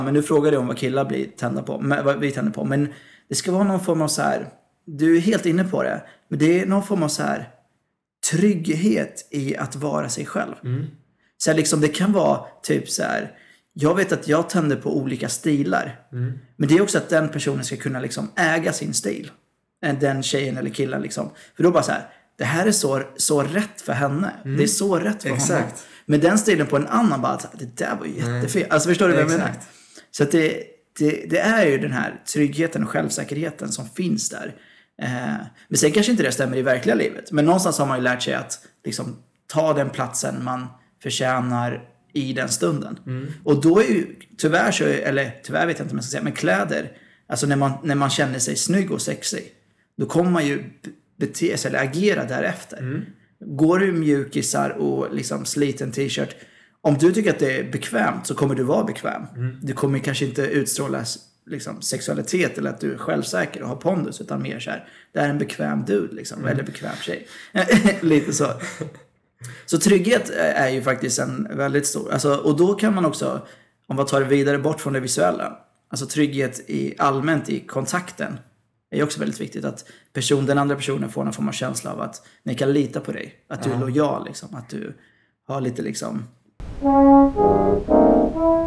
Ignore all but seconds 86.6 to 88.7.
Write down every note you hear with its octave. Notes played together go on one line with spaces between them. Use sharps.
C#4
E2 G2 B2 G#4
F#3 A3 A#3 C4 C#4 D#4
E4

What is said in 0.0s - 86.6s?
Men nu frågar du om vad killar blir tända på. Men, vad vi tänder på. Men det ska vara någon form av så här. Du är helt inne på det. Men det är någon form av så här. Trygghet i att vara sig själv. Mm. Så här, liksom, det kan vara typ så här. Jag vet att jag tänder på olika stilar. Mm. Men det är också att den personen ska kunna liksom äga sin stil. Den tjejen eller killen liksom. För då bara så här. Det här är så, så rätt för henne. Det är så rätt för honom. Mm. Exakt. Men den stilen på en annan bara att det där var ju jättefel. Alltså förstår du vad jag menar? Så att det, det, det är ju den här tryggheten och självsäkerheten som finns där. Eh, men sen kanske inte det stämmer i verkliga livet. Men någonstans har man ju lärt sig att liksom, ta den platsen man förtjänar i den stunden. Mm. Och då är ju tyvärr så, eller tyvärr vet jag inte om jag ska säga, men kläder. Alltså när man, när man känner sig snygg och sexig. Då kommer man ju bete sig eller agera därefter. Mm. Går du i mjukisar och liksom sliten t-shirt. Om du tycker att det är bekvämt så kommer du vara bekväm. Mm. Du kommer kanske inte utstråla liksom, sexualitet eller att du är självsäker och har pondus. Utan mer så här, det är en bekväm dude liksom. Mm. Eller bekväm tjej. Lite så. Så trygghet är ju faktiskt en väldigt stor, alltså, och då kan man också, om man tar det vidare bort från det visuella, alltså trygghet i allmänt i kontakten är också väldigt viktigt. Att person, den andra personen får någon form av känsla av att ni kan lita på dig. Att du är Ja. lojal liksom. Att du har lite liksom,